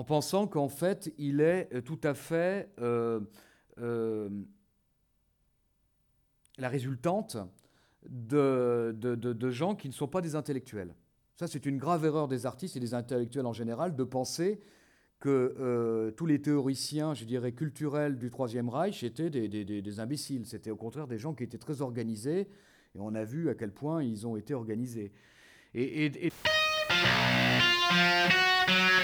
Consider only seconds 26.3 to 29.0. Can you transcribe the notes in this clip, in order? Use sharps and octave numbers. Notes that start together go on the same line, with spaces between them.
D#5
F3
B1
F4
F3
F#4
F#3